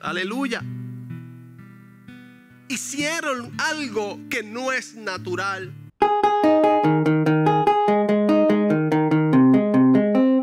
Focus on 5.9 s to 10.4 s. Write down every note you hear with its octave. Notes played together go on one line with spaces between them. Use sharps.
G#4
G#4
D#4
G#4
D#3
D#3
D#3
G#4
G#4
G#3
G#3
D#4
G#3
D#3
D#3
D#3
C3
G#3
C3
G#3
C4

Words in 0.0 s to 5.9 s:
Aleluya. Hicieron algo que no es natural